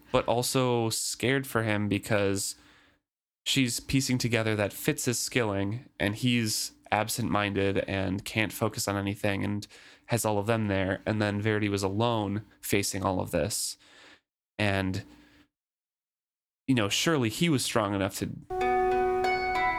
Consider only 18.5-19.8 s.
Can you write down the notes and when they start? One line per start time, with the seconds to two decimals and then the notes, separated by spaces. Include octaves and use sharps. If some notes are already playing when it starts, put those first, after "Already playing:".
Already playing: F#4
18.61 B3
18.91 B3
19.24 F#5
19.55 E4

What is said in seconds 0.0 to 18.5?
but also scared for him because she's piecing together that Fitz is skilling and he's absent minded and can't focus on anything and has all of them there. And then Verity was alone facing all of this. And, you know, surely he was strong enough to